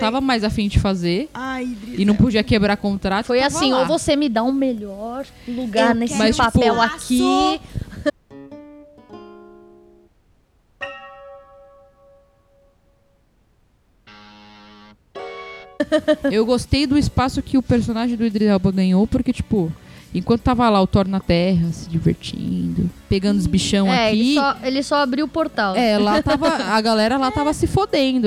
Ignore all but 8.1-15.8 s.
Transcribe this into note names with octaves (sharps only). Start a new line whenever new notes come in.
C#3
D4
B3
G#3 F4
C#5 G5 E6 A#6 E7 F7
G#2
G3 G4 A#4 C#5 E5 F#5 C#6